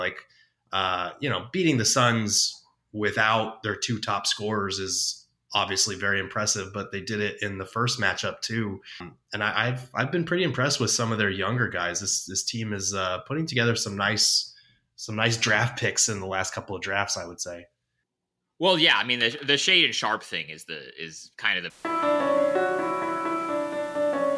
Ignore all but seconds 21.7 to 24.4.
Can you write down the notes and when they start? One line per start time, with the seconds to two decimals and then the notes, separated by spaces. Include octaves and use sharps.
21.85 E4
22.02 D4
22.20 C#4
22.37 D4
22.55 F#4
22.79 E4
23.02 E4
23.25 E4
23.49 D4
23.72 D4
23.95 D4
24.13 C#4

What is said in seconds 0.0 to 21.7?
Like uh, you know, beating the Suns without their two top scorers is obviously very impressive, but they did it in the first matchup too. And I, have I've been pretty impressed with some of their younger guys. This this team is uh, putting together some nice some nice draft picks in the last couple of drafts. I would say. Well, yeah, I mean the the Shaedon Sharpe thing is the is kind of the